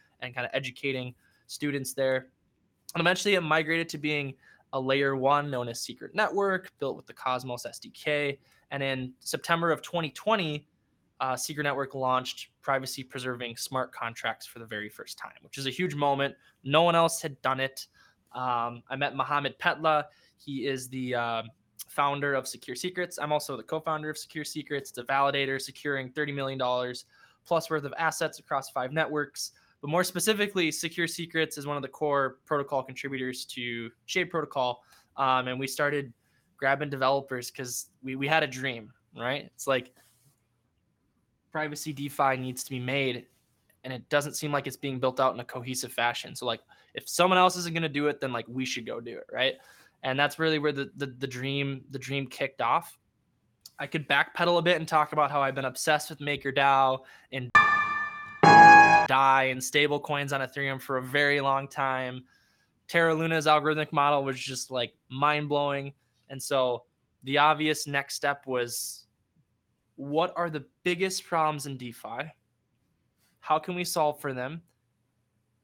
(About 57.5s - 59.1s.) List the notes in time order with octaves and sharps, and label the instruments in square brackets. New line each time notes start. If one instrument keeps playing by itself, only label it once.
[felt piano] D6 A6 D7
[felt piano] A1 [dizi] G#5